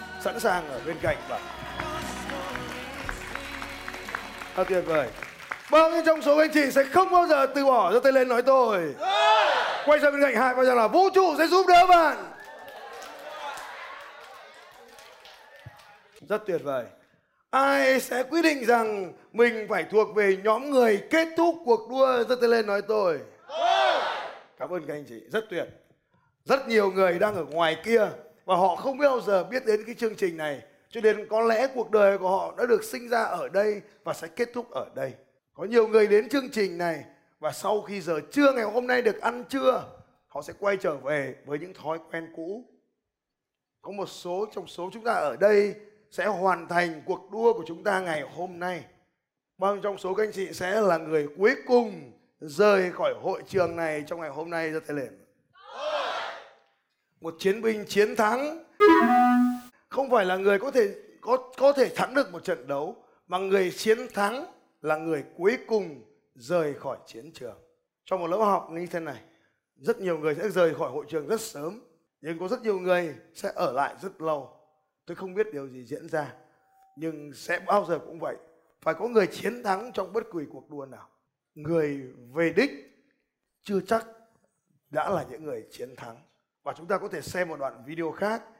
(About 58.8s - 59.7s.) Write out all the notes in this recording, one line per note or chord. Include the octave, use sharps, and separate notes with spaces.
G#4
E4
F#4
A#3
B3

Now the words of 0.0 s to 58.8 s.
sẵn sàng ở bên cạnh bạn. Thật tuyệt vời. Bao nhiêu trong số anh chị sẽ không bao giờ từ bỏ giơ tay lên nói tôi. Quay sang bên cạnh hai bao giờ là vũ trụ sẽ giúp đỡ bạn. Rất tuyệt vời. Ai sẽ quyết định rằng mình phải thuộc về nhóm người kết thúc cuộc đua giơ tay lên nói tôi. Cảm ơn các anh chị, rất tuyệt. Rất nhiều người đang ở ngoài kia và họ không bao giờ biết đến cái chương trình này. Cho nên có lẽ cuộc đời của họ đã được sinh ra ở đây và sẽ kết thúc ở đây. Có nhiều người đến chương trình này và sau khi giờ trưa ngày hôm nay được ăn trưa, họ sẽ quay trở về với những thói quen cũ. Có một số trong số chúng ta ở đây sẽ hoàn thành cuộc đua của chúng ta ngày hôm nay. Bao trong số các anh chị sẽ là người cuối cùng rời khỏi hội trường này trong ngày hôm nay ra tay lên. Một chiến binh chiến thắng